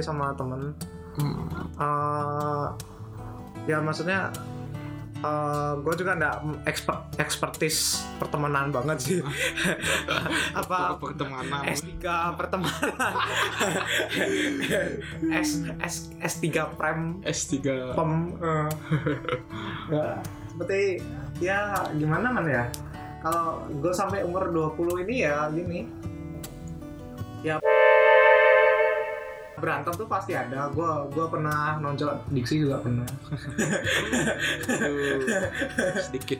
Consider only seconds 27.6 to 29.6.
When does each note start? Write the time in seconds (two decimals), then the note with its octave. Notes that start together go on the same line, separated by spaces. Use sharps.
27.63 A4 C5 D5 D#5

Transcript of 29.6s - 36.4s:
berantem tuh pasti ada. Gue gua pernah nonjol diksi juga pernah. Sedikit